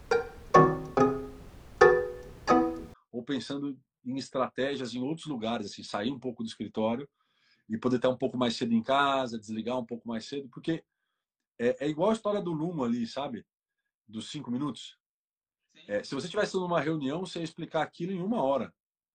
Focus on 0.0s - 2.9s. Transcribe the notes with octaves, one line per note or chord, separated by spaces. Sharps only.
A#4 G5
C2 D#3 F#4 C#5 D5 C#6
C3 G#4
F#4 G#4 A#4 B4 G5 A5
B3 E4 D#5 G#5 A#5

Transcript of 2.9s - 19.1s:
ou pensando em estratégias em outros lugares, assim, sair um pouco do escritório e poder estar um pouco mais cedo em casa, desligar um pouco mais cedo, porque é, é igual a história do Lumo ali, sabe? Dos cinco minutos. É, se você estivesse numa reunião, você ia explicar aquilo em uma hora,